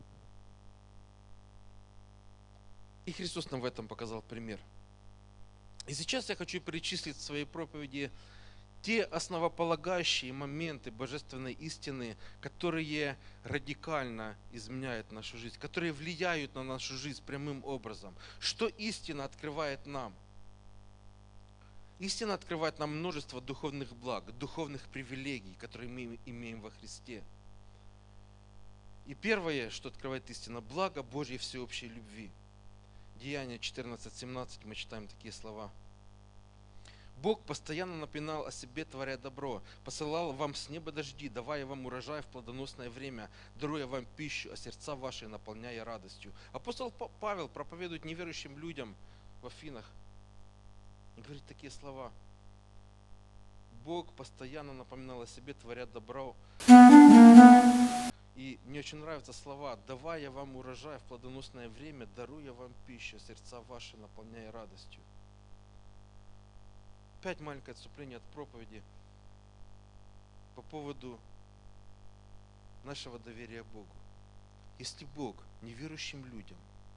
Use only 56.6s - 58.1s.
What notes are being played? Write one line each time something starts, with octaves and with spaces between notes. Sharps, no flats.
B3
D4
G#3
A#3
B3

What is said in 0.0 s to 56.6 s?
И Христос нам в этом показал пример. И сейчас я хочу перечислить в своей проповеди те основополагающие моменты божественной истины, которые радикально изменяют нашу жизнь, которые влияют на нашу жизнь прямым образом. Что истина открывает нам? Истина открывает нам множество духовных благ, духовных привилегий, которые мы имеем во Христе. И первое, что открывает истина, благо Божьей всеобщей любви. Деяние 14.17 мы читаем такие слова– Бог постоянно напоминал о себе, творя добро, посылал вам с неба дожди, давая вам урожай в плодоносное время, даруя вам пищу, а сердца ваши наполняя радостью. Апостол Павел проповедует неверующим людям в Афинах и говорит такие слова. Бог постоянно напоминал о себе, творя добро,